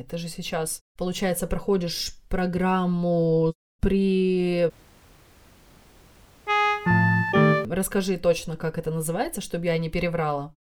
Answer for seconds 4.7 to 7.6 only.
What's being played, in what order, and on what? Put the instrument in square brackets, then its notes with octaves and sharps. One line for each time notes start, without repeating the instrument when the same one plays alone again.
[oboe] G#4
[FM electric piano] A2 F3 [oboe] A5
[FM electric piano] D#3 A3 G4 [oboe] D5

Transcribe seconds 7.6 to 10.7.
Расскажи точно, как это называется, чтобы я не переврала.